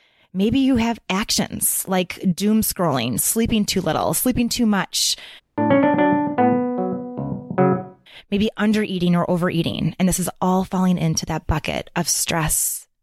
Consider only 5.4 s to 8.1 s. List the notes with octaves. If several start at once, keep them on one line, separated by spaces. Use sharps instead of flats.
A2 D4
C#4
D4
F#3 D4
A2 B3
F#3
C#2
C#3 F#3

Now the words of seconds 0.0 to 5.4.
Maybe you have actions like doom scrolling, sleeping too little, sleeping too much,